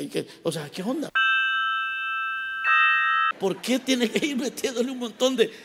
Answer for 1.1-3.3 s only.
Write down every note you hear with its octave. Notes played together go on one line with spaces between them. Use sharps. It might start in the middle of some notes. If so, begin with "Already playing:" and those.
E6 G6 E7 F#7
D#6 E6 G6 G#6 A#6 E7